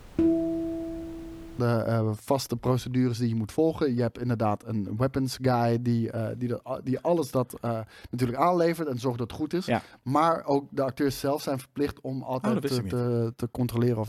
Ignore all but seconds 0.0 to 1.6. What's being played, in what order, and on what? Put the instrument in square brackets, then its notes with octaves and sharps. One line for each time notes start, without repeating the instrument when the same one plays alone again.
[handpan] E4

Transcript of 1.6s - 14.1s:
de eh, vaste procedures die je moet volgen. Je hebt inderdaad een weapons guy die, eh, die, dat, die alles dat natuurlijk aanlevert en zorgt dat het goed is. Ja. Maar ook de acteurs zelf zijn verplicht om Oh, altijd wist te, te, controleren of